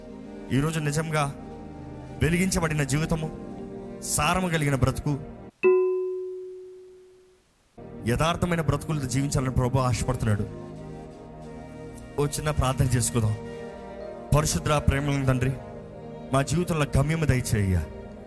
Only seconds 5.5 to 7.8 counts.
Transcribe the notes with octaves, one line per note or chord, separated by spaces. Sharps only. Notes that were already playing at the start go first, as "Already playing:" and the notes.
F#4 E7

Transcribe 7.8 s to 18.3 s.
యథార్థమైన బ్రతుకులతో జీవించాలని ప్రభు ఆశపడుతున్నాడు. ఓ చిన్న ప్రార్థన చేసుకుందాం. పరిశుద్ర ప్రేమ తండ్రి మా జీవితంలో గమ్యము దయచేయ